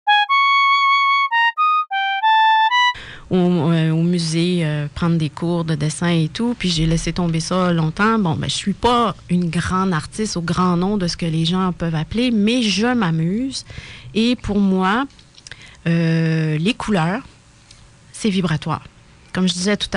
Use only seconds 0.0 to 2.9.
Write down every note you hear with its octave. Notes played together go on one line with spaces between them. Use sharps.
G#5
C#6
A#5
D#6
G5
A5
B5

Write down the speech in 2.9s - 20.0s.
euh, au, musée, euh, prendre des cours de dessin et tout. Puis j'ai laissé tomber ça longtemps. Bon, ben, je suis pas une grande artiste au grand nom de ce que les gens peuvent appeler, mais je m'amuse. Et pour moi, euh, les couleurs, c'est vibratoire. Comme je disais tout